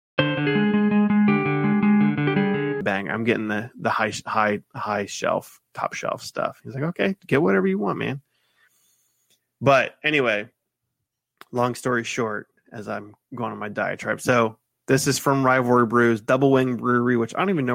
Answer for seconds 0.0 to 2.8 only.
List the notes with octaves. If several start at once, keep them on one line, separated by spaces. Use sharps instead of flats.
D3 C5
D3
G#4
G#3
G#3
G#3
G#3
D3 G4
D3
G#3
G#3
D3
D3
G4
G3 G#4
D3